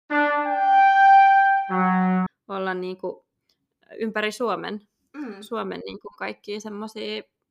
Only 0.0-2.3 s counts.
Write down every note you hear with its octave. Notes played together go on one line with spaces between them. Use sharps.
D4
G5
F#3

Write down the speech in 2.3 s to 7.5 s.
olla niin kuin ympäri Suomen, mm. Suomen niin kuin kaikkia semmoisia